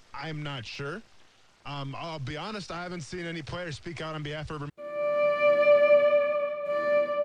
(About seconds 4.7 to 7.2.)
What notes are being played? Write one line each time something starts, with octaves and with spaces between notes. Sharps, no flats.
D5
D5